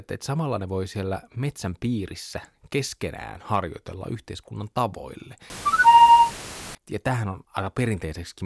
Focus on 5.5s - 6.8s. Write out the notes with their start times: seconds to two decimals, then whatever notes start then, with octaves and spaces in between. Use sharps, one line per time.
5.66 D6
5.72 E6
5.78 F#6
5.84 A#5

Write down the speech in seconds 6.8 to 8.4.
Ja tähän on aika perinteiseksi